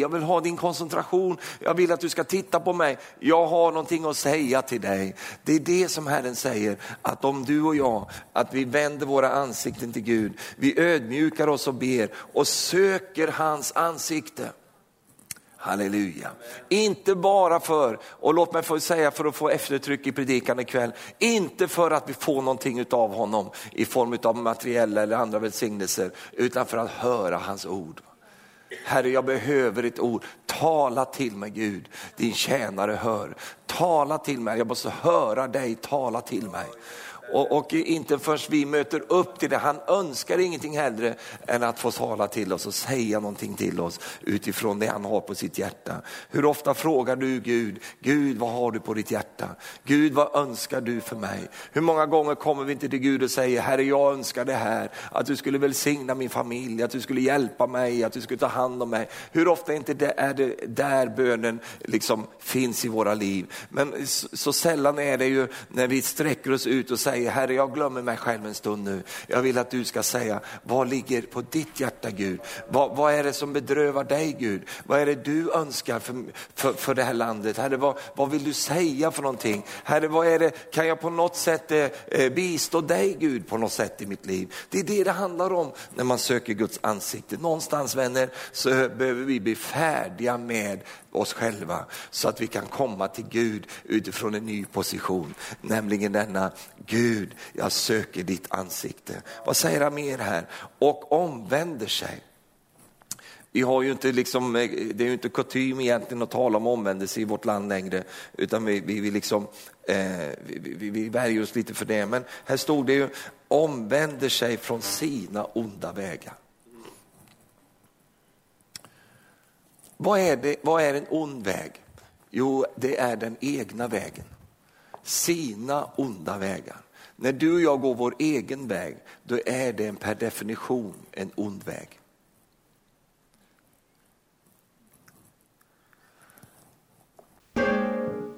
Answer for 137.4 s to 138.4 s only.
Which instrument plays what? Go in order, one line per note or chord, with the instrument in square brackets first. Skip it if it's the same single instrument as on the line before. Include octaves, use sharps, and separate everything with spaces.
[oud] G#3 D4 C#5 [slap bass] A#3 [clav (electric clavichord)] G4 C5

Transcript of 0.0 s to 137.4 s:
jag vill ha din koncentration. Jag vill att du ska titta på mig. Jag har någonting att säga till dig. Det är det som Herren säger, att om du och jag, att vi vänder våra ansikten till Gud. Vi ödmjukar oss och ber och söker hans ansikte. Halleluja. Inte bara för, och låt mig få säga för att få eftertryck i predikan ikväll, inte för att vi får någonting av honom i form av materiella eller andra välsignelser, utan för att höra hans ord. Herre, jag behöver ett ord. Tala till mig Gud, din tjänare hör. Tala till mig, jag måste höra dig tala till mig. Och, och, inte först vi möter upp till det. Han önskar ingenting hellre än att få tala till oss och säga någonting till oss utifrån det han har på sitt hjärta. Hur ofta frågar du Gud, Gud vad har du på ditt hjärta? Gud vad önskar du för mig? Hur många gånger kommer vi inte till Gud och säger, Herre jag önskar det här, att du skulle välsigna min familj, att du skulle hjälpa mig, att du skulle ta hand om mig. Hur ofta inte det är det där bönen liksom finns i våra liv. Men så, så sällan är det ju när vi sträcker oss ut och säger, säger, Herre jag glömmer mig själv en stund nu. Jag vill att du ska säga, vad ligger på ditt hjärta Gud? Vad, vad är det som bedrövar dig Gud? Vad är det du önskar för, för, för det här landet? Herre, vad, vad vill du säga för någonting? Herre, vad är det, kan jag på något sätt eh, eh bistå dig Gud på något sätt i mitt liv? Det är det det handlar om när man söker Guds ansikte. Någonstans vänner så behöver vi bli färdiga med oss själva så att vi kan komma till Gud utifrån en ny position. Nämligen denna Gud, jag söker ditt ansikte. Vad säger han mer här? Och omvänder sig. Vi har ju inte liksom, eh, det är ju inte kutym egentligen att tala om omvändelse i vårt land längre, utan vi, vi, vi, liksom, eh, vi, vi, vi värjer oss lite för det. Men här stod det ju, omvänder sig från sina onda vägar. Vad är, det, vad är en ond väg? Jo, det är den egna vägen. Sina onda vägar. När du och jag går vår egen väg, då är det per definition en ond väg.